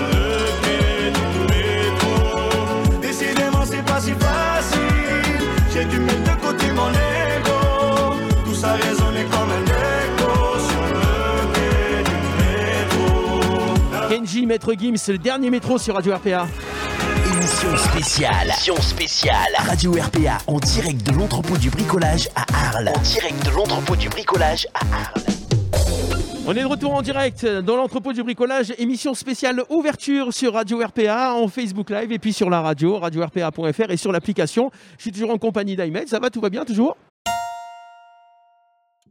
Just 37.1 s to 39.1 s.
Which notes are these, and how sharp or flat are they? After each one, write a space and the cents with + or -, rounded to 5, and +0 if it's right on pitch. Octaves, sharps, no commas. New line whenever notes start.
F5 +0 A#5 +0